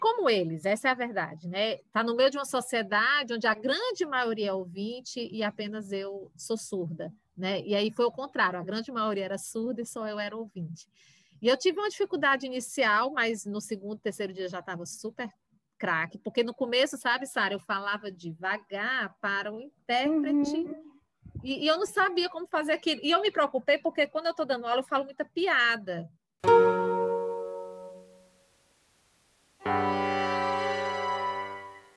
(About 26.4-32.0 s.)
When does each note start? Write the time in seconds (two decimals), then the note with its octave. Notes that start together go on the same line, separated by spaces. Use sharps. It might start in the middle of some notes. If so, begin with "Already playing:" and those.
26.44 F#3 A#4
29.66 G2 G4 G#4 C#5 F#5 G5 B5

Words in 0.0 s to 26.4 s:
como eles, essa é a verdade, né? Tá no meio de uma sociedade onde a grande maioria é ouvinte e apenas eu sou surda né? E aí foi o contrário, a grande maioria era surda e só eu era ouvinte. E eu tive uma dificuldade inicial, mas no segundo, terceiro dia já estava super craque, porque no começo, sabe, Sara, eu falava devagar para o intérprete. Uhum. E, e, eu não sabia como fazer aquilo. E eu me preocupei porque quando eu estou dando aula, eu falo muita piada.